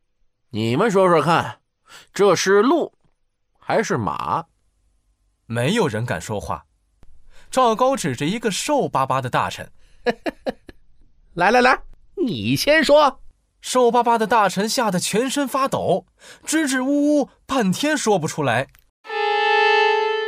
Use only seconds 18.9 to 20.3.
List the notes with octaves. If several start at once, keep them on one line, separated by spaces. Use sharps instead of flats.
G#4 A4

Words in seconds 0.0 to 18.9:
你们说说看，这是鹿还是马？没有人敢说话。赵高指着一个瘦巴巴的大臣：“来来来，你先说。”瘦巴巴的大臣吓得全身发抖，支支吾吾，半天说不出来。